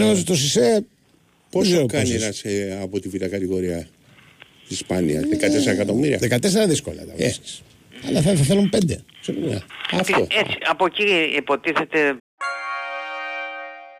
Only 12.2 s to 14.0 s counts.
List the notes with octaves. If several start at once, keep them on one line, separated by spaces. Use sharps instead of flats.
D#4 C#5 F5 G5 C7